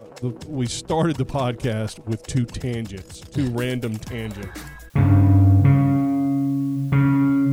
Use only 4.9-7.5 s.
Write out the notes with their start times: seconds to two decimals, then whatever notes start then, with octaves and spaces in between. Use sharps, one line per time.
4.95 G2 C#3
5.64 C#3
6.92 C#3